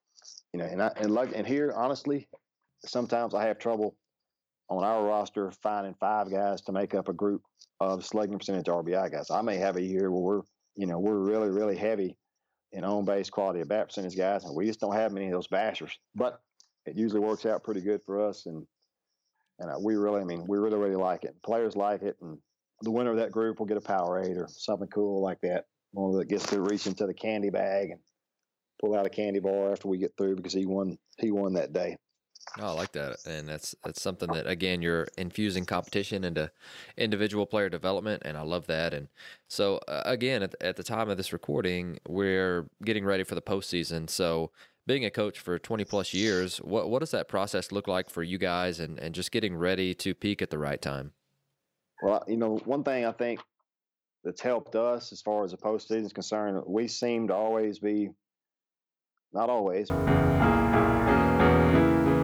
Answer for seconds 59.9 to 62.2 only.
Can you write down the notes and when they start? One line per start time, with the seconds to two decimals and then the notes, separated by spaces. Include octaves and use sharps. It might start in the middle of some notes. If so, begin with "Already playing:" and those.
Already playing: F#1 E2 C#3
60.06 F#1 E2 C#3
60.40 B1 A#2 A#3 E4 G#4
60.73 B1 A#2 A#3 E4 G#4
61.06 E2 B2 A#3 C#4 G#4
61.39 E2 B2 A#3 C#4 G#4
61.73 C#3 E3 A#3 E4
62.06 C#3 E3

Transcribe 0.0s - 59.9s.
you know, and I, and like and here, honestly, sometimes I have trouble on our roster finding five guys to make up a group of slugging percentage RBI guys. I may have a year where we're, you know, we're really, really heavy in on base quality of bat percentage guys, and we just don't have many of those bashers. But it usually works out pretty good for us, and and uh, we really, I mean, we really, really like it. Players like it, and the winner of that group will get a Powerade or something cool like that. One that gets to reach into the candy bag and pull out a candy bar after we get through because he won. He won that day. Oh, I like that, and that's that's something that again you're infusing competition into individual player development, and I love that. And so uh, again, at, at the time of this recording, we're getting ready for the postseason. So being a coach for 20 plus years, what what does that process look like for you guys, and and just getting ready to peak at the right time? Well, you know, one thing I think that's helped us as far as the postseason is concerned, we seem to always be, not always,